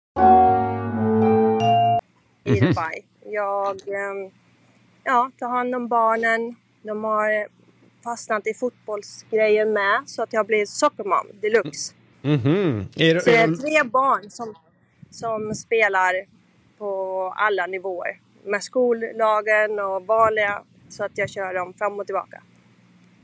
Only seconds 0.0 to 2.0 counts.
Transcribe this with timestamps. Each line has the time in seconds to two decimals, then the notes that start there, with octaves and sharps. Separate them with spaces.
0.16 E2 A#3 C#4 F#4
0.49 G#2
0.87 A2
1.22 G5 E6
1.60 A#2 F5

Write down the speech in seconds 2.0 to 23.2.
i Mhm. Dubai. Jag eh, ja, tar hand om barnen. De har fastnat i fotbollsgrejer med så att jag blir sockermom deluxe. Mhm. Är, Så det är tre barn som, som spelar på alla nivåer. Med skollagen och vanliga så att jag kör dem fram och tillbaka